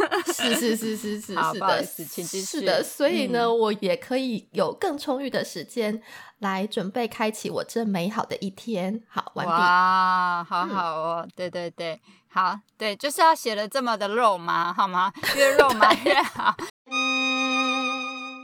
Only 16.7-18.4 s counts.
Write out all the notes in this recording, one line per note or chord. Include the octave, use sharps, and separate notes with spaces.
C4 D#6